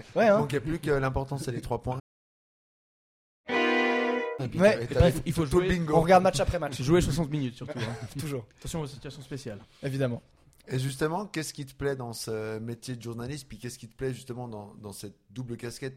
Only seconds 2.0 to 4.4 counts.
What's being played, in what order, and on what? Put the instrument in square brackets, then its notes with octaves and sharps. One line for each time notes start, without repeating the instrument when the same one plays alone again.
[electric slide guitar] B3 [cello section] D#4 B4 [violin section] F4 G4 [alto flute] A#4